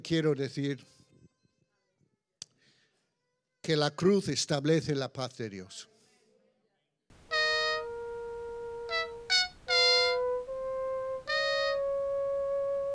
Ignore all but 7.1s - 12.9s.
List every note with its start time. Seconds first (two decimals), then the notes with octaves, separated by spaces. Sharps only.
7.32 A#4 D#5
8.90 E5
9.30 F#5
9.69 B4 F5
10.48 C5
11.28 C#5 D#5